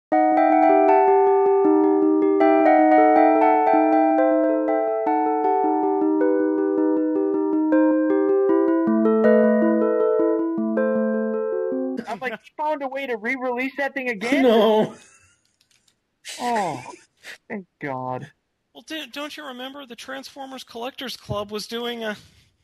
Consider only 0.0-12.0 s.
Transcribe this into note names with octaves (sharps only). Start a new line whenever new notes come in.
D#4 D#5 F#5
D#4
E5 G5
D#4 F#5
E5 G5
G4
G4 F#5 A5
G4
G4
G4
D#4
G4
D#4
G4
D#4 E5 G5
D#4
D#5 F#5
D#4
D#5 F#5
A4
D#4 E5 G5
A4
F#5 A5
A4
E5 G5
D#4
D#4 E5 G5
D#4
C5 E5
D#4
C5
A4
A4 E5 G5
A4
D#4 F#5 A5
A4
G4 F#5 A5
D#4
G4
D#4
G4 B4
D#4
G4
D#4
D#4
G4
D#4
D#4
D#4 C5
D#4
G4
G4
E4
E4
A3
A4
A3 B4 D#5
A3
E4
A4
A4
E4
E4
A3
A4 C5
A3
A4
A4
F#4
C4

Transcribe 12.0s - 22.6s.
I'm like, you found a way to re-release that thing again? No. Oh, thank God. Well, di- don't you remember the Transformers Collectors Club was doing a